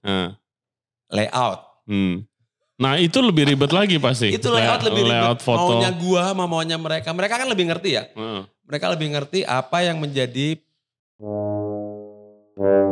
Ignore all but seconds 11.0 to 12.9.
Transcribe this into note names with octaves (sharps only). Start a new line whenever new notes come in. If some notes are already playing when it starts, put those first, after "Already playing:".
G#2
G2